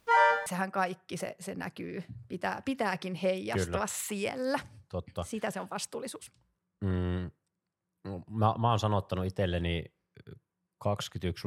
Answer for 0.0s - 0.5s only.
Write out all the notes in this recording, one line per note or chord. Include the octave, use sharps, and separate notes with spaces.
A#4 D5 G5 B5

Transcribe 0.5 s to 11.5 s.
sehän kaikki se, se näkyy, pitää, pitääkin heijastua Kyllä. siellä. Totta. Sitä se on vastuullisuus. Mm, mä, mä oon sanottanut itselleni 21